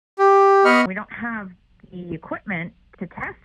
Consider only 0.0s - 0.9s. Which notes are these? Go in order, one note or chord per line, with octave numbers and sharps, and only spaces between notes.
G4
B3 D#5 B5 C#6 F6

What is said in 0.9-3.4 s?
we don't have the equipment to test